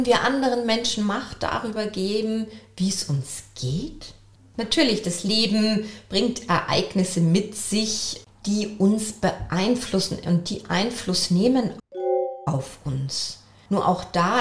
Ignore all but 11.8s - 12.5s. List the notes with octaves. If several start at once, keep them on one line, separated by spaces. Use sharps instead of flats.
F#4 C5 C#5 G5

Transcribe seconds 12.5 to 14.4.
auf uns. Nur auch da